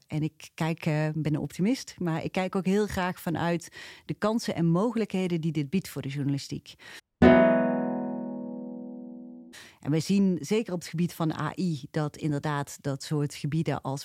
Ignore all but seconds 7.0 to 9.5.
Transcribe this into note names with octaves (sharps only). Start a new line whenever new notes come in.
E3 F#3 G#3 B3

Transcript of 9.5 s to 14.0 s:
En we zien zeker op het gebied van AI dat inderdaad dat soort gebieden als